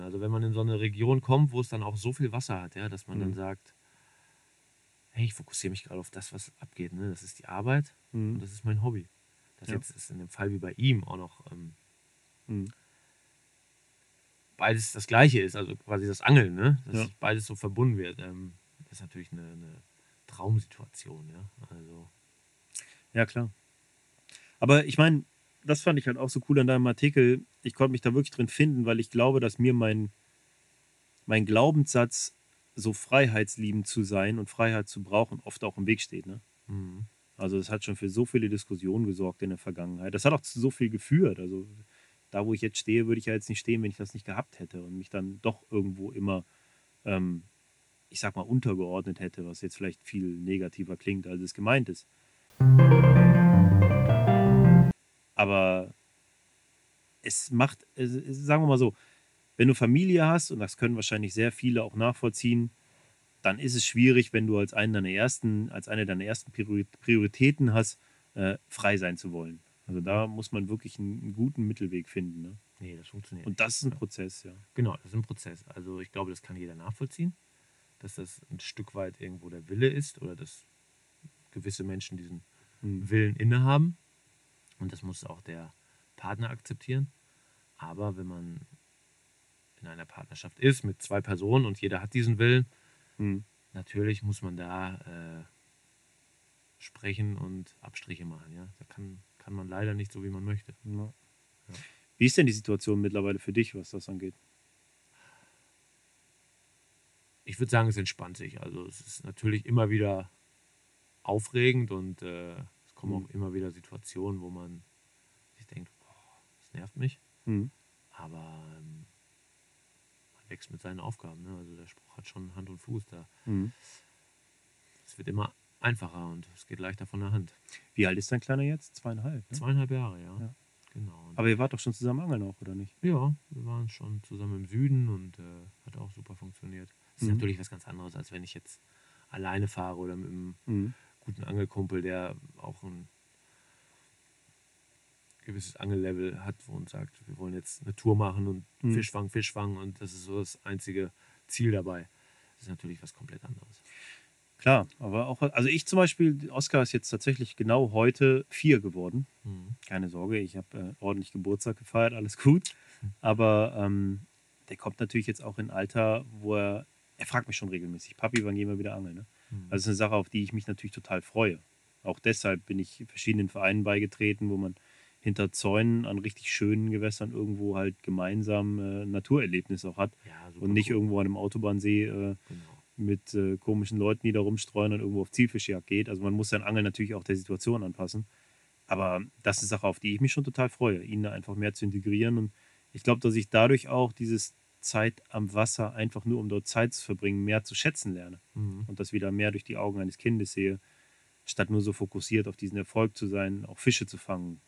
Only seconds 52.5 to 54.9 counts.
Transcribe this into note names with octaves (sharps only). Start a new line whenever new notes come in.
C3
E3 C5
A#4
C2
C5
F3 D5
F3
G2
G2
C5
C2 D5
A#2 E5
G3 F5
C2
F3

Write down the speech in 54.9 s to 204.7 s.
Aber es macht, es, sagen wir mal so, wenn du Familie hast, und das können wahrscheinlich sehr viele auch nachvollziehen, dann ist es schwierig, wenn du als, einen deiner ersten, als eine deiner ersten Priori- Prioritäten hast, äh, frei sein zu wollen. Also da muss man wirklich einen, einen guten Mittelweg finden. Ne? Nee, das funktioniert. Und das ist ein Prozess, ja. Genau, das ist ein Prozess. Also ich glaube, das kann jeder nachvollziehen, dass das ein Stück weit irgendwo der Wille ist oder dass gewisse Menschen diesen Mhm. Willen innehaben. Und das muss auch der Partner akzeptieren. Aber wenn man in einer Partnerschaft ist mit zwei Personen und jeder hat diesen Willen, Mhm. natürlich muss man da äh, sprechen und Abstriche machen. Ja? Da kann, kann man leider nicht so, wie man möchte. Ja. Wie ist denn die Situation mittlerweile für dich, was das angeht? ich würde sagen, es entspannt sich. Also es ist natürlich immer wieder aufregend und äh, es kommen Mhm. auch immer wieder Situationen, wo man sich denkt, boah, das nervt mich. Mhm. Aber ähm, man wächst mit seinen Aufgaben. Ne? Also der Spruch hat schon Hand und Fuß da. Mhm. Es wird immer einfacher und es geht leichter von der Hand. Wie alt ist dein Kleiner jetzt? Zweieinhalb. Ne? Zweieinhalb Jahre, ja. Ja. Genau. Aber ihr wart doch schon zusammen angeln auch, oder nicht? ja, wir waren schon zusammen im Süden und äh, hat auch super funktioniert. Es ist Mhm. natürlich was ganz anderes, als wenn ich jetzt alleine fahre oder mit einem Mhm. guten Angelkumpel, der auch ein gewisses Angellevel hat und sagt, wir wollen jetzt eine Tour machen und Mhm. Fisch fangen, Fisch fangen und das ist so das einzige Ziel dabei. Das ist natürlich was komplett anderes. Klar, aber auch, also ich zum Beispiel, Oskar ist jetzt tatsächlich genau heute vier geworden. Mhm. Keine Sorge, ich habe äh, ordentlich Geburtstag gefeiert, alles gut. Aber ähm, der kommt natürlich jetzt auch in ein Alter, wo er, er fragt mich schon regelmäßig, Papi, wann gehen wir wieder angeln? Ne? Mhm. Also es ist eine Sache, auf die ich mich natürlich total freue. Auch deshalb bin ich verschiedenen Vereinen beigetreten, wo man hinter Zäunen an richtig schönen Gewässern irgendwo halt gemeinsam äh, Naturerlebnis auch hat ja, und nicht cool. irgendwo an einem Autobahnsee äh, Genau. mit äh, komischen Leuten, die da rumstreuen und irgendwo auf Zielfischjagd geht. Also man muss sein Angeln natürlich auch der Situation anpassen. Aber das ist Sache, auf die ich mich schon total freue, ihn da einfach mehr zu integrieren. Und ich glaube, dass ich dadurch auch dieses Zeit am Wasser, einfach nur um dort Zeit zu verbringen, mehr zu schätzen lerne. Mhm. Und das wieder mehr durch die Augen eines Kindes sehe, statt nur so fokussiert auf diesen Erfolg zu sein, auch Fische zu fangen.